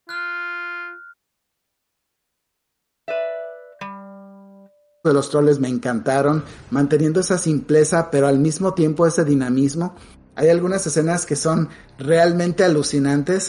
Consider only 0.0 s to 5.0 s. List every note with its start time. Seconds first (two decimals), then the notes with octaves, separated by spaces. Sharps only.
0.09 F4 F6 F#6
3.08 B4 D5 E5
3.81 G3